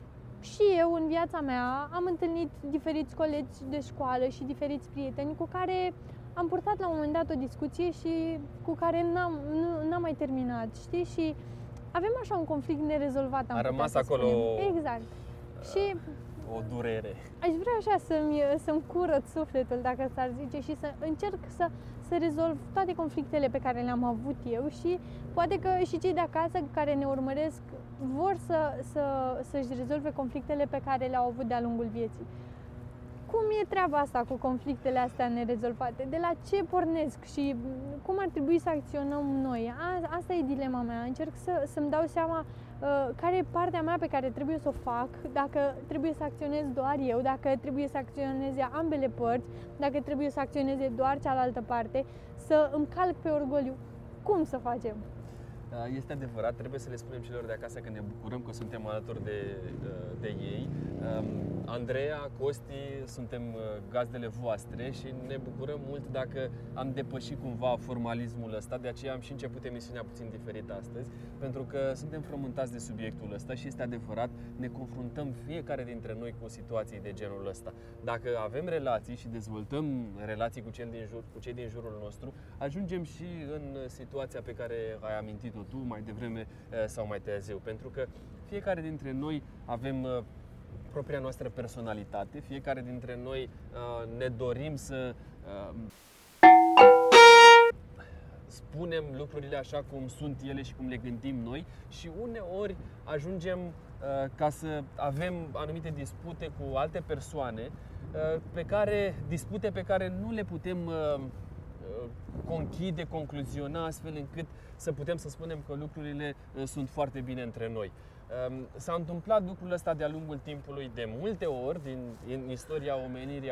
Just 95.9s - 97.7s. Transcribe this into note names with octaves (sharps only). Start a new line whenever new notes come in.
E4 F#5
B4 G5 B5
A#4 A#5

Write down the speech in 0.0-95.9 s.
și eu în viața mea am întâlnit diferiți colegi de școală și diferiți prieteni cu care am purtat la un moment dat o discuție și cu care n-am, nu, n-am mai terminat, știi? Și avem așa un conflict nerezolvat. Am a rămas acolo... Spunem. Exact. Uh, și o durere. Aș vrea așa să-mi, să-mi curăț sufletul, dacă s-ar zice, și să încerc să, să rezolv toate conflictele pe care le-am avut eu și poate că și cei de acasă care ne urmăresc vor să, să, să-și rezolve conflictele pe care le-au avut de-a lungul vieții. Cum e treaba asta cu conflictele astea nerezolvate? De la ce pornesc și cum ar trebui să acționăm noi? A, asta e dilema mea. Încerc să, să-mi dau seama uh, care e partea mea pe care trebuie să o fac, dacă trebuie să acționez doar eu, dacă trebuie să acționeze ambele părți, dacă trebuie să acționeze doar cealaltă parte, să îmi calc pe orgoliu. Cum să facem? Da, este adevărat, trebuie să le spunem celor de acasă că ne bucurăm că suntem alături de, de ei. Um, Andreea, Costi, suntem uh, gazdele voastre și ne bucurăm mult dacă am depășit cumva formalismul ăsta, de aceea am și început emisiunea puțin diferită astăzi, pentru că suntem frământați de subiectul ăsta și este adevărat, ne confruntăm fiecare dintre noi cu situații de genul ăsta. Dacă avem relații și dezvoltăm relații cu, cel din jur, cu cei din jurul nostru, ajungem și în situația pe care ai amintit tu mai devreme eh, sau mai târziu. Pentru că fiecare dintre noi avem eh, propria noastră personalitate, fiecare dintre noi eh, ne dorim să